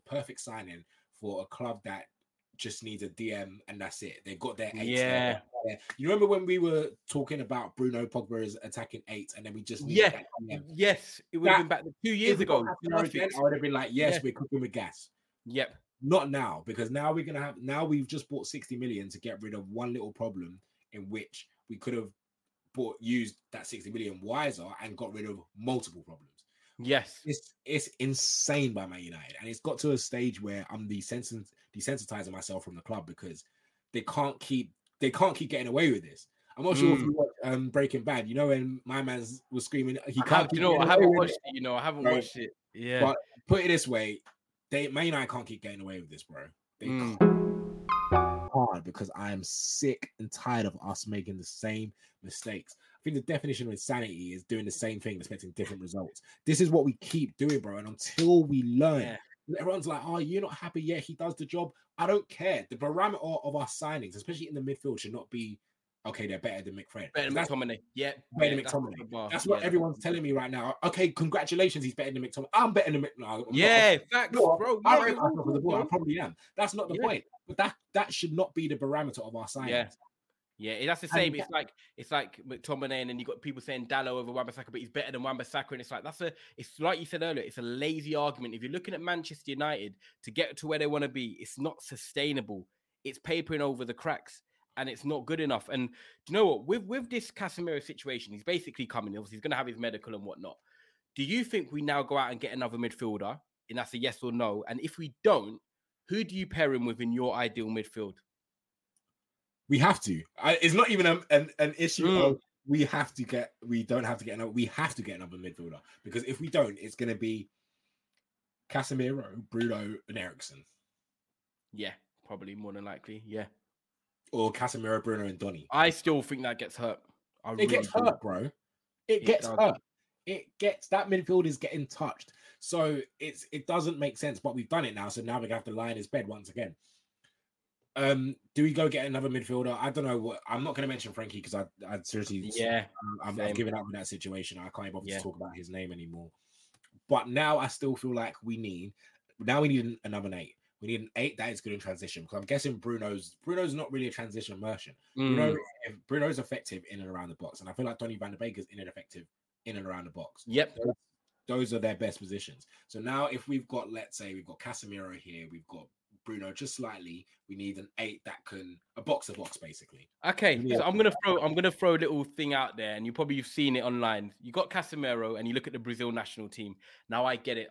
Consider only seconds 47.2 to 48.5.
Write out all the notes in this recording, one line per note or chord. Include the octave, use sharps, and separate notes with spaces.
F3 G#3 A3 E4 F#4 G#4
C6 D#6
F2 F#4 D5 F#5 G#5 D6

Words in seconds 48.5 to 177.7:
can't because I am sick and tired of us making the same mistakes. I think the definition of insanity is doing the same thing, expecting different results. This is what we keep doing, bro. And until we learn, Yeah. everyone's like, "Oh, you're not happy? Yeah, he does the job." I don't care. The parameter of our signings, especially in the midfield, should not be okay. They're better than McFred. Better than That's McTominay. Yeah. better than yeah, that's McTominay. That's what Yeah. everyone's telling me right now. Okay, congratulations, he's better than McTominay. I'm better than Mc. No, I'm not. Yeah, facts, No, bro. I Yeah, rate you're myself as a baller. I probably am. That's not the Yeah. point. But that that should not be the barometer of our signings. Yeah. Yeah, that's the same. And It's like it's like McTominay, and then you got people saying Dalot over Wan-Bissaka, but he's better than Wan-Bissaka, and it's like that's a. It's like you said earlier. It's a lazy argument. If you're looking at Manchester United to get to where they want to be, it's not sustainable. It's papering over the cracks, and it's not good enough. And do you know what? With with this Casemiro situation, he's basically coming. Obviously, he's going to have his medical and whatnot. Do you think we now go out and get another midfielder? And that's a yes or no. And if we don't, who do you pair him with in your ideal midfield? We have to. I, it's not even a, an an issue Mm. of we have to get. We don't have to get another. We have to get another midfielder because if we don't, it's going to be Casemiro, Bruno, and Eriksen, Yeah, probably more than likely. Yeah. or Casemiro, Bruno, and Donny. I still think that gets hurt. I It really gets do. hurt, bro. It It gets does. hurt. It gets that midfield is getting touched. So it's it doesn't make sense, but we've done it now. So now we're gonna have to lie in his bed once again. Um, do we go get another midfielder? I don't know what I'm not gonna mention Frenkie because I I seriously Yeah, I'm. I've given up with that situation. I can't even bother Yeah. to talk about his name anymore. But now I still feel like we need now we need an- another eight. We need an eight that is good in transition because I'm guessing Bruno's Bruno's not really a transition merchant. Mm, Bruno, if Bruno's effective in and around the box, and I feel like Donny Van de Beek is in and effective in and around the box. Yep. Those, those are their best positions. So now, if we've got, let's say, we've got Casemiro here, we've got Bruno just slightly. We need an eight that can a box to box basically. Okay, so I'm gonna throw I'm gonna throw a little thing out there, and you probably you've seen it online. You got Casemiro, and you look at the Brazil national team. Now I get it.